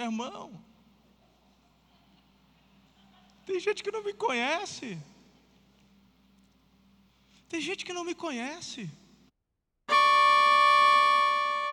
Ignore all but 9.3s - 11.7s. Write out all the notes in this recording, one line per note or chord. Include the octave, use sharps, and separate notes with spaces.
D5 C#6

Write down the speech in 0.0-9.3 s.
irmão. Tem gente que não me conhece. Tem gente que não me conhece.